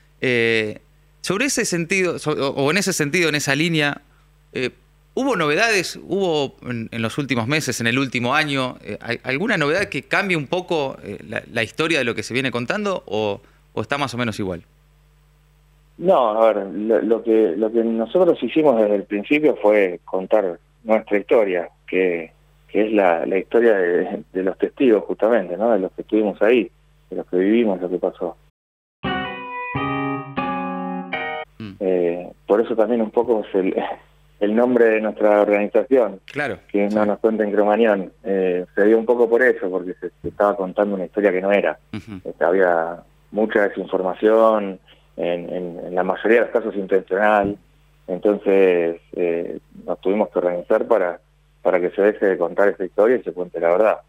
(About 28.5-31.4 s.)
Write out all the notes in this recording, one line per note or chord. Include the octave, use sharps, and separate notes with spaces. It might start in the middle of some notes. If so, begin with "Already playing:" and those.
G3 C4 F#4 F#5
B4
C#3 G4 D#5
F#3 C4 C#5 G#5 D6
A#4 D#5 F#5 G5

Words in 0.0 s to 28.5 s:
Eh, sobre ese sentido, o en ese sentido, en esa línea, eh, ¿hubo novedades? ¿Hubo en, en, los últimos meses, en el último año, eh, alguna novedad que cambie un poco eh, la, la, historia de lo que se viene contando o, o, está más o menos igual? No, a ver, lo, lo, que, lo que nosotros hicimos desde el principio fue contar nuestra historia, que, que es la, la historia de, de, los testigos justamente, ¿no? de los que estuvimos ahí, de los que vivimos lo que pasó.